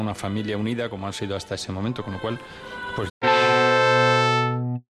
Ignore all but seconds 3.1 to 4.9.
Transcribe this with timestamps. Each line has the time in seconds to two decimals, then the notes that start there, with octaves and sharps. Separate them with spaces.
3.24 B2 A4 C5 A5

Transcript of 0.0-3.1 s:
una familia unida como ha sido hasta ese momento, con lo cual pues